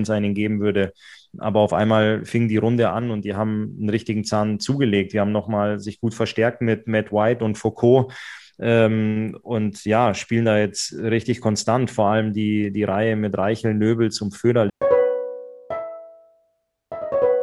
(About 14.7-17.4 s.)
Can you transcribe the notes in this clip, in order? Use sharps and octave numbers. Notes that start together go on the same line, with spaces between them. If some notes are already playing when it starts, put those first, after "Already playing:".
C#5
B4
E5
E5
D#5
C#5
B4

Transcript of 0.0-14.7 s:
es einen geben würde. Aber auf einmal fing die Runde an und die haben einen richtigen Zahn zugelegt. Die haben nochmal sich gut verstärkt mit Matt White und Foucault. Ähm, und ja, spielen da jetzt richtig konstant. Vor allem die, die Reihe mit Reichel, Nöbel zum Föderl